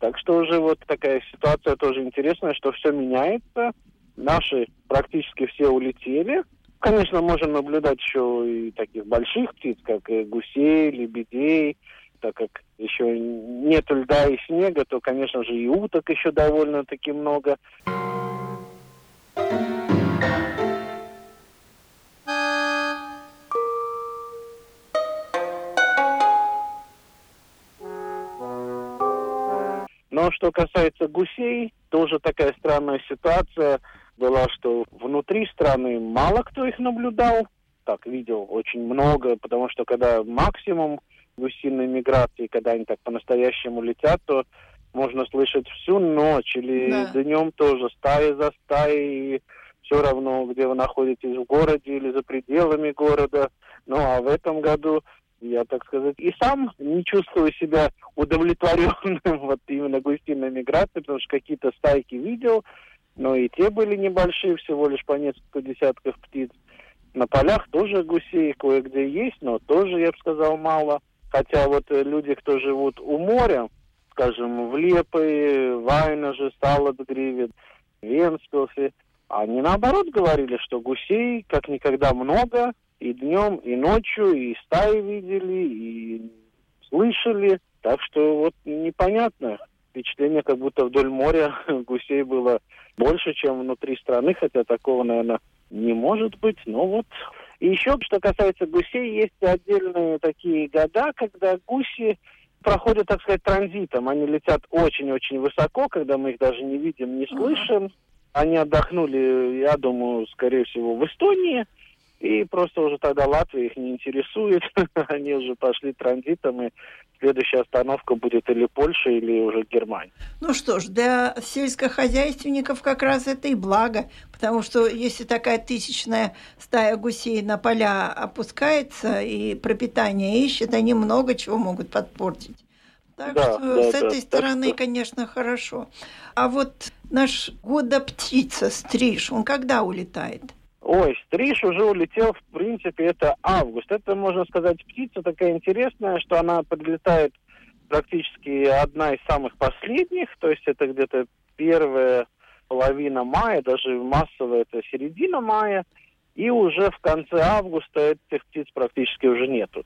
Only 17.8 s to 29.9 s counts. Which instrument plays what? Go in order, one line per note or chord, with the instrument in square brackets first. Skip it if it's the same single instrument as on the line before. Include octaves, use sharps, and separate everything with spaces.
[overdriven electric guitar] C2 [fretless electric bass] F#3 [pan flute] A#4 [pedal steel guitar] C6 F6
[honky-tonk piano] F4 G4 D#5 E5
A3 A#3 F#4
G2 A#2 C#3 E3 F3 A3
F#1 D#2 C5 A6 A#6
E4
A3 F4 G4 A4
[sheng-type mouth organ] D4 G#5 D#6 G6
[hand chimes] A#4 D6
[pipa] D#5
F3
F#5
C#4
G#4
[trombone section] F#3 G#4
[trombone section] B2 [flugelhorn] B3
[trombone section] C2 [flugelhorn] C4 [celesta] G#4 G5 D6
[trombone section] C#3 G3